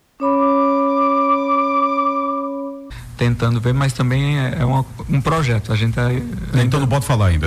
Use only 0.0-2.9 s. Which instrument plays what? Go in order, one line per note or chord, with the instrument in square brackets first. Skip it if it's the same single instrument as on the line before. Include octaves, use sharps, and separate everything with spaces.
[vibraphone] C#4 C#5 B5 [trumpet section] D6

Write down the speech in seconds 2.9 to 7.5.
tentando ver, mas também é, é uma- um projeto. A gente é- Então não pode falar ainda.